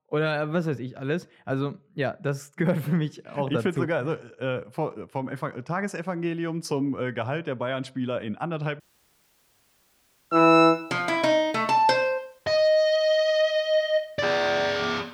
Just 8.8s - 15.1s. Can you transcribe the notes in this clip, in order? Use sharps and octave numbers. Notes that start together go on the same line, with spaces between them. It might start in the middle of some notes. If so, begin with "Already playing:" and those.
E3 E6
F3
E4
D#4
A3
A5
C5
D#5
G#4 D5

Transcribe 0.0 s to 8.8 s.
Oder was weiß ich alles. Also, ja, das gehört für mich auch Ich dazu. finde sogar, also, äh, vom, vom Eva- Tagesevangelium zum äh, Gehalt der Bayern-Spieler in anderthalb